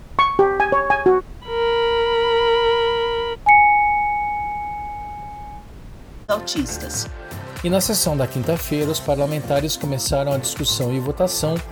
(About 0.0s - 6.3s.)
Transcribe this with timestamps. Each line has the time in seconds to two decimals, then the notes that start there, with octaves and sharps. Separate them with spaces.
0.19 C#6
0.39 G4
0.60 G#5
0.72 C#5
0.90 G#5
1.06 F#4
1.47 A#4 B5
3.46 G#5 C#7